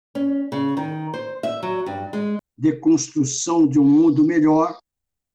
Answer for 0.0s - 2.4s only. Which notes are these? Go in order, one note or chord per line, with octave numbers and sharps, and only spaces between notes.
C#4
C#3
D#3
C5
E5
F#3
G2
G#3